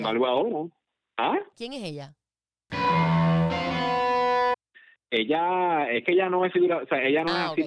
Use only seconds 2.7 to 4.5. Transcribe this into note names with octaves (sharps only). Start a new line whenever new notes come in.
F#2 B4
E2
C4 F5
B3